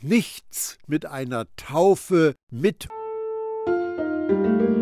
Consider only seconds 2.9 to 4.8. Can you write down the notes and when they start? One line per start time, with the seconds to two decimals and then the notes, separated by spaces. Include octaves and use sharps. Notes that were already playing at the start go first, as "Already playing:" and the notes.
Already playing: A4
3.67 F4
3.98 D#4
4.29 G3
4.44 A3
4.60 A#3